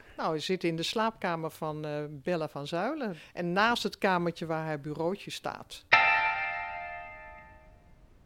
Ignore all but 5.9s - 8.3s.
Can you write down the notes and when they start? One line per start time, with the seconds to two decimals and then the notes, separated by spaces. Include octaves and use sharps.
5.93 D#5 F5 G5 A5 E6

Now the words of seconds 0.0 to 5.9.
Nou, we zitten in de slaapkamer van uh, Bella van Zuilen. En naast het kamertje waar haar bureautje staat.